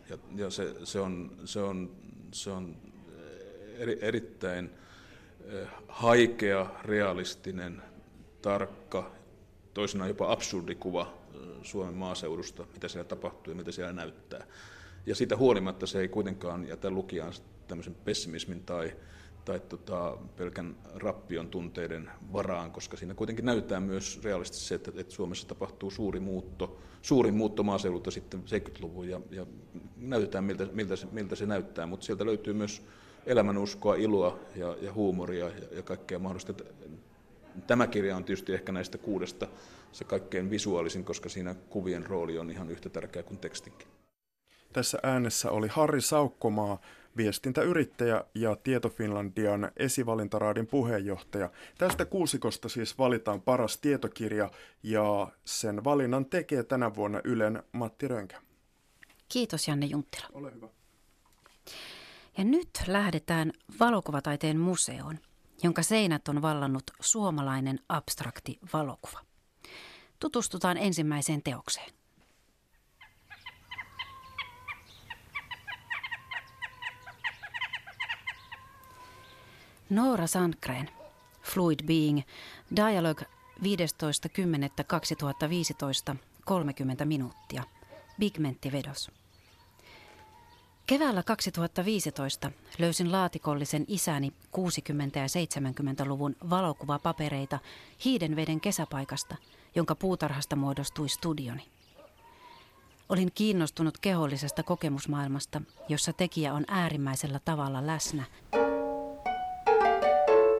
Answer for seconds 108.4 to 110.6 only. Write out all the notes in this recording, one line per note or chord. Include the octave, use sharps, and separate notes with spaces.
C#4 A#4 D5 G#5
F#5
A4 A#4 G5 G#5
G4 F5
D5 F#5
E4 F4 A4 C#5